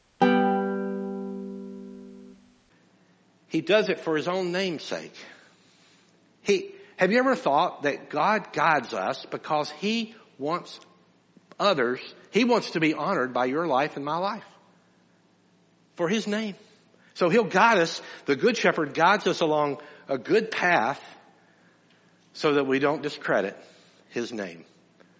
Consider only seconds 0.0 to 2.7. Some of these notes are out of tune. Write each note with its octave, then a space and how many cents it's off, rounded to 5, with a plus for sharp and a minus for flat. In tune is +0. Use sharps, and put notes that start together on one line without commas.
G3 +0 B3 +0 G5 +0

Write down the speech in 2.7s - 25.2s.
he does it for his own name's sake. He, Have you ever thought that God guides us because He wants others, He wants to be honored by your life and my life for His name. So He'll guide us, the Good Shepherd guides us along a good path so that we don't discredit His name.